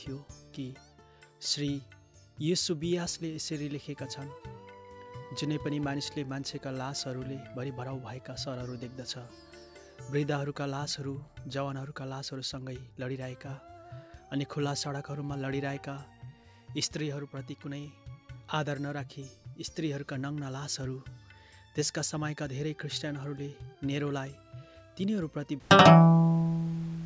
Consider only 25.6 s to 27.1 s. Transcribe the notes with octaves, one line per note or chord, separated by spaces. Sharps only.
G3
F#3
E3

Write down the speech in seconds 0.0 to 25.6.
थियो कि श्री बियासले यसरी लेखेका छन् जुनै पनि मानिसले मान्छेका लासहरूले भरिभराउ भएका सहरहरू देख्दछ। वृद्धहरूका लासहरू जवानहरूका लासहरूसँगै लडिरहेका अनि खुल्ला सडकहरूमा लडिरहेका स्त्रीहरूप्रति कुनै आदर नराखी स्त्रीहरूका नग्न लासहरू त्यसका समयका धेरै क्रिस्चियनहरूले नेरोलाई तिनीहरूप्रति